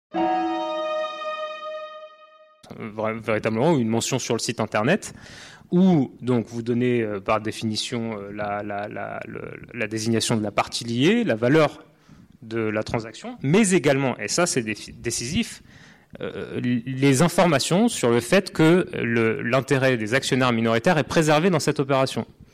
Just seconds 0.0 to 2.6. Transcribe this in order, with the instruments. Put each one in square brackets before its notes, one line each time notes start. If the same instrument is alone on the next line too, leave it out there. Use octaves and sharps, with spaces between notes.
[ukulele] E4 F#5 A#5 [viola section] D#5